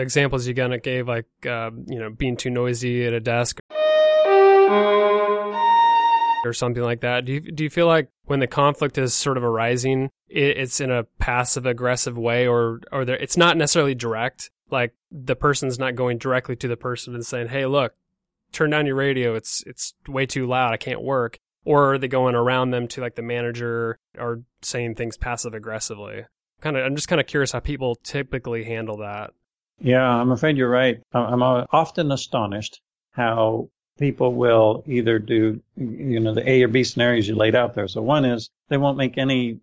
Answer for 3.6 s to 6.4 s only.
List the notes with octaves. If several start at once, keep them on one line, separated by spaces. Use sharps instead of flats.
D#5
G4
G#3
A#5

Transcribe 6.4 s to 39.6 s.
or something like that. Do you do you feel like when the conflict is sort of arising, it, it's in a passive aggressive way, or or there, it's not necessarily direct? Like the person's not going directly to the person and saying, "Hey, look, turn down your radio. It's it's way too loud. I can't work." or are they going around them to like the manager or saying things passive aggressively? Kind of, I'm just kind of curious how people typically handle that. Yeah, I'm afraid you're right. I'm often astonished how people will either do, you know, the A or B scenarios you laid out there. So one is they won't make any